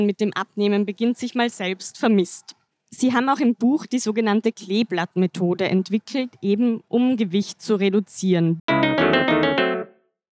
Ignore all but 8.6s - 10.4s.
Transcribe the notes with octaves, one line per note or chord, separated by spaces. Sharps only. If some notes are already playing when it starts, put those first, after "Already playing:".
C#2 C#3 G#3 E4
D#4
E2 D#3 F#3 A3 C#4
C4
E2 D#3 A3 D#4
C#4
F#3 A3 C4